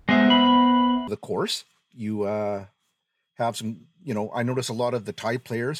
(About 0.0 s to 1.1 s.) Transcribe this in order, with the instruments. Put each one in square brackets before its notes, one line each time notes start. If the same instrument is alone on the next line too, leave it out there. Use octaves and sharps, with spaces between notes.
[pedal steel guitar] G#3 [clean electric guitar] B3 C5 E5
[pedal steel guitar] B5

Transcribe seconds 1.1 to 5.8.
the course. You uh, have some, you know, I notice a lot of the Thai players